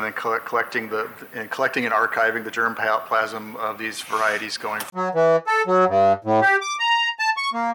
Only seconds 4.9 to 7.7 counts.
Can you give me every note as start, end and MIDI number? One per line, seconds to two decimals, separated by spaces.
4.95 5.08 54
5.14 5.36 52
5.47 5.62 69
5.67 5.85 54
5.88 6.13 43
6.24 6.40 45
6.42 6.56 67
6.61 6.75 86
6.79 7.09 82
7.19 7.30 81
7.37 7.50 85
7.53 7.71 58